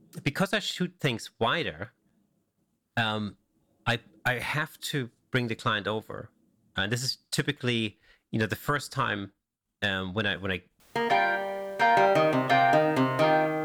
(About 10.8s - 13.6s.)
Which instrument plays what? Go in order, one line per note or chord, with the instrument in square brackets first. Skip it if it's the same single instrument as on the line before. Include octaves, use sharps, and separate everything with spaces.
[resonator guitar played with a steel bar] A#3
[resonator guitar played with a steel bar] G3 [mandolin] F4 A#4 G5
[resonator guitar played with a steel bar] A#3 [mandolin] F4 A#4 G5
[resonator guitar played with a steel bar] G3
D#3
C3
[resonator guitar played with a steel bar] C3 [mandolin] F4 A#4 G5
[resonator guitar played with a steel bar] D#3
C3
[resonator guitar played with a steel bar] D#3 [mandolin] F4 A#4 G5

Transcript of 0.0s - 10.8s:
because I shoot things wider, um, I I have to bring the client over, and this is typically you know the first time um, when I when I